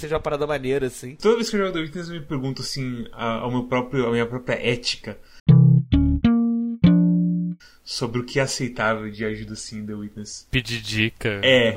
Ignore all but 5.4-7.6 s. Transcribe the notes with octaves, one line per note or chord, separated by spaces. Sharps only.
C3 E3
D1 C#4
A#3
F3 D4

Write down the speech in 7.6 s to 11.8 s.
sobre o que é aceitável de ajuda assim The Witness. Pedir dica é.